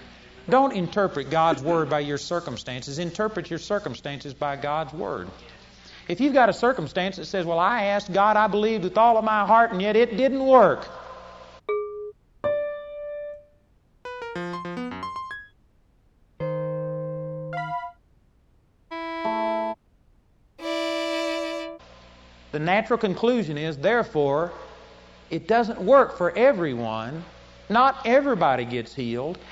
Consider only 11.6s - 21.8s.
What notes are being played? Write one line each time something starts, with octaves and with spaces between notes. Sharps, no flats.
G#4
D5
B4
A#4
F3
C6
F3
B3
F#2
C6
C6
G#6
D#3 C5
F5 B5
E4
A3
E4 D5